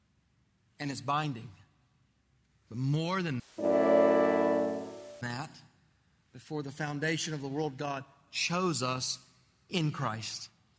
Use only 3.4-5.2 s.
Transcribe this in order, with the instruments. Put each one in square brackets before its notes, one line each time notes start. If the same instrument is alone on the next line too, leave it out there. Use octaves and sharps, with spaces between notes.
[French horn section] F#2 A2 E4 D5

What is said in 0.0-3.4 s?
and it's binding. But more than